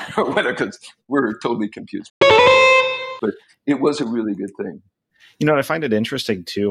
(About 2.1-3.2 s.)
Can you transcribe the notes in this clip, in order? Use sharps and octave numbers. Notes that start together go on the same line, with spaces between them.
C#5
A4
B4
C5